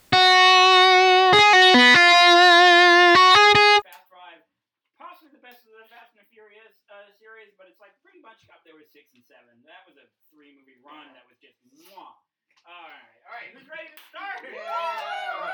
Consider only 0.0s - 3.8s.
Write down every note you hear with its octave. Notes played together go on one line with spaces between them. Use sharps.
F#4
G#4
F#4
B3
F4
F#4
G#4
G#4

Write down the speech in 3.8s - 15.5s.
Fast Five, possibly the best of the Fast and the Furious uh, series, but it's like pretty much up there with six and seven. That was a three movie run that was just mwah. All right, all right, who's ready to start? All